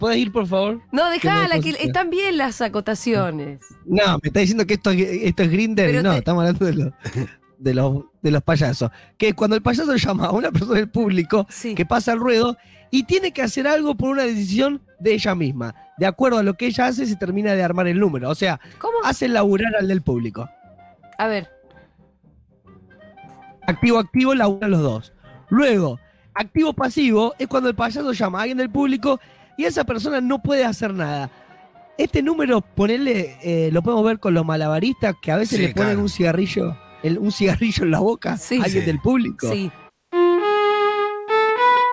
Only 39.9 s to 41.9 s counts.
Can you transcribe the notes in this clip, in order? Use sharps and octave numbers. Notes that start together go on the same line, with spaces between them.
F4
G#4
A4
B4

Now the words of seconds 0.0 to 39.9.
puedes ir, por favor? no, Que no dejala, que consiga. están bien las acotaciones. No, me está diciendo que esto, es- esto es Grinder no, te- estamos hablando de los, de, los, de los payasos. Que cuando el payaso llama a una persona del público Sí. que pasa al ruedo y tiene que hacer algo por una decisión de ella misma. De acuerdo a lo que ella hace, se termina de armar el número. O sea, ¿Cómo? hace laburar al del público. A ver, Activo, activo, laburan los dos. Luego, activo, pasivo, es cuando el payaso llama a alguien del público y esa persona no puede hacer nada. Este número, ponerle, eh, lo podemos ver con los malabaristas que a veces Sí, le ponen claro. un cigarrillo, el- un cigarrillo en la boca Sí. a alguien Sí. del público. sí.